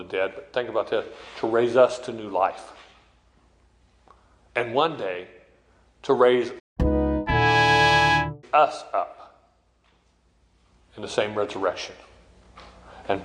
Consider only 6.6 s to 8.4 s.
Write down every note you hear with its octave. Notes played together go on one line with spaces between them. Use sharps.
C#2 B3 D#4 B4
D#2 A#2 D3 E4 G#5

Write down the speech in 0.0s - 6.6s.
dead, but think about this to raise us to new life. And one day, to raise